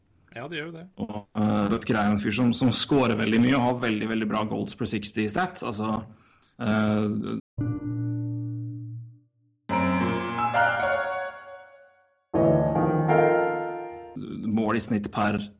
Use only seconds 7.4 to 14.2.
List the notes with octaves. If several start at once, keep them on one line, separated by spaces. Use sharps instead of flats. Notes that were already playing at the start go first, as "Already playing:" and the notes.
A#2 D4
F#2 C4 A#5 D7
A#2
G#5 E6
D5 F5 G5 A#5 F6 F#6
C#5 F#5
D2 A2 E3 C#5 D#5
D#3 F3
F4 A4 A#4 D#5 F5 G5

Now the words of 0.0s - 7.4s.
Ja, det gjør jo det. og uh, Bøtker er jo en fyr som, som scorer veldig mye og har veldig veldig bra goals per 60 stat. Altså uh,